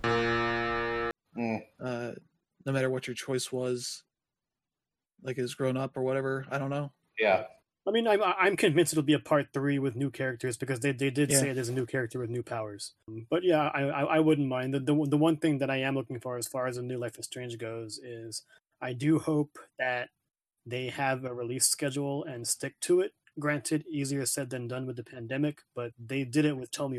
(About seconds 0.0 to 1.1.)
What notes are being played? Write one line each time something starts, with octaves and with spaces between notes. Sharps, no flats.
A#2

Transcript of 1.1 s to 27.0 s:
Mm. uh, no matter what your choice was, like is grown up or whatever. I don't know. Yeah. I mean, I'm I'm convinced it'll be a part three with new characters because they, they did Yeah. say there's a new character with new powers. But yeah, I I, I wouldn't mind. The, the the one thing that I am looking for as far as a new Life is Strange goes is I do hope that they have a release schedule and stick to it. Granted, easier said than done with the pandemic, but they did it with Tell Me